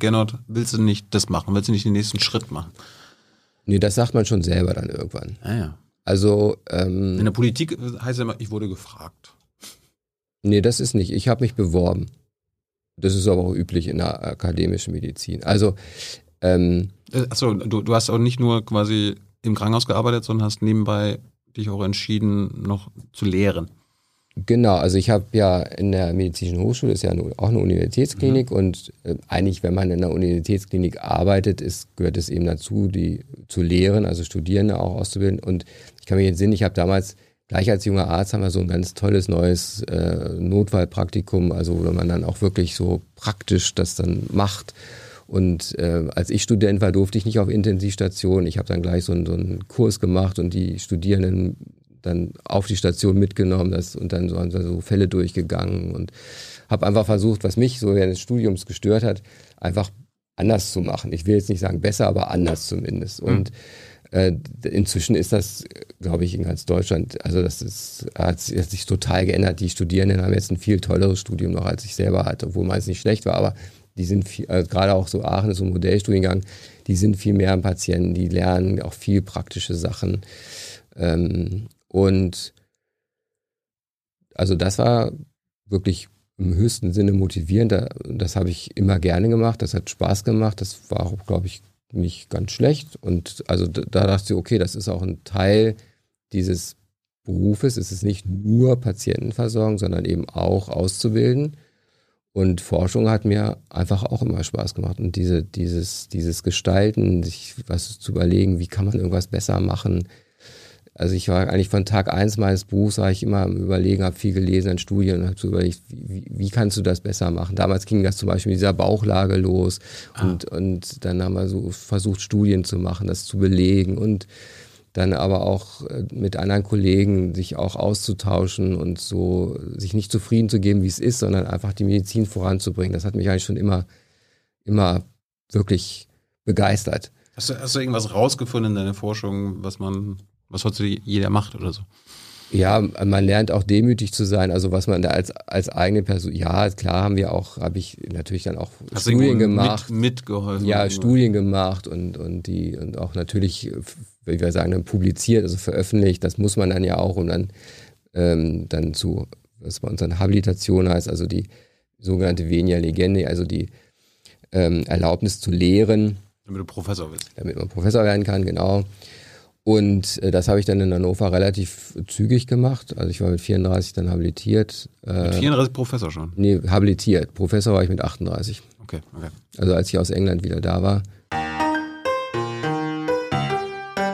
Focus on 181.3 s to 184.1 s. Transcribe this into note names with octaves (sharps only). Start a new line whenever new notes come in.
D#2
D#4
G6
C5
A#2
D#3
B4
C#2
G4
G3